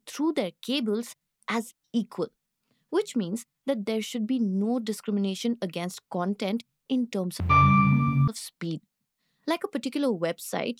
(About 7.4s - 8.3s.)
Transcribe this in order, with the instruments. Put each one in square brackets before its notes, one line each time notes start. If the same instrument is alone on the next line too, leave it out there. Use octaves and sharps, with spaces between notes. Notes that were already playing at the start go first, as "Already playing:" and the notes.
Already playing: [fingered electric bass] F2
[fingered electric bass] C#3 [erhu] D6
[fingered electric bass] G3
C#3
A#3
C#3